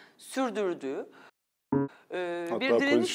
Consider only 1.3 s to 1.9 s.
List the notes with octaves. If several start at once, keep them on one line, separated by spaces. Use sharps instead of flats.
C#3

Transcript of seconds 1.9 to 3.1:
e, Hatta bir polis direniştir.